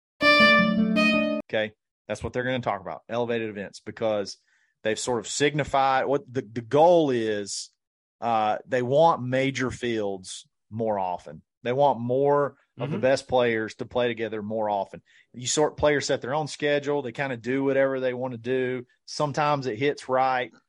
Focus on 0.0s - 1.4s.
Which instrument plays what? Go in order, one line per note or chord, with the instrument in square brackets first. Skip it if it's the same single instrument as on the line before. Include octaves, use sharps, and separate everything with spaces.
[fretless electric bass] D4 [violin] D5
[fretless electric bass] A3
F#3
A3
[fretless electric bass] D4 [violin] D#5
[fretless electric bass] D4